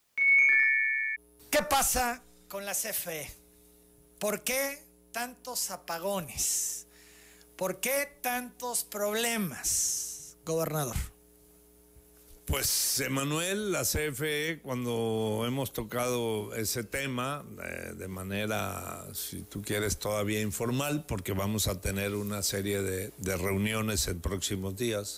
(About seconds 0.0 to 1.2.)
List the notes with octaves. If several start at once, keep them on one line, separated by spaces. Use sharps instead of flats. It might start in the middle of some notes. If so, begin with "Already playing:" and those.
C#7
C#7
D7
A6
A#6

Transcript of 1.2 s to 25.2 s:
¿Qué pasa con la CFE? ¿Por qué tantos apagones? ¿Por qué tantos problemas, gobernador? Pues Emanuel, la CFE, cuando hemos tocado ese tema eh, de manera, si tú quieres, todavía informal, porque vamos a tener una serie de, reuniones en próximos días.